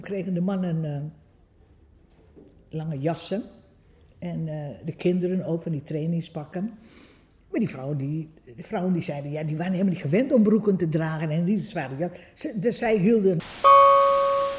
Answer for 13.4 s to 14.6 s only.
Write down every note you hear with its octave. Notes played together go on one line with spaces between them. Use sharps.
C#5 C#6 D#6